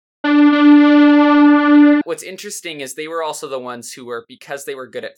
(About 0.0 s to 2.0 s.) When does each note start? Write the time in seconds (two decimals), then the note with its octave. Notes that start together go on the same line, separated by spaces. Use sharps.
0.24 D4
0.52 D4